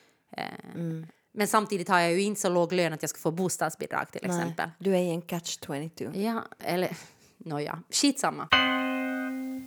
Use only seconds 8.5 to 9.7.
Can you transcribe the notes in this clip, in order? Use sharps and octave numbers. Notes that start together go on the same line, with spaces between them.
C4 C5 D#5 F#5 C7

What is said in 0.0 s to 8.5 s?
Eh, Men samtidigt har jag ju inte så låg lön att jag ska få bostadsbidrag till exempel. Nej, du är i en catch 22. Ja, eller nåja, skitsamma.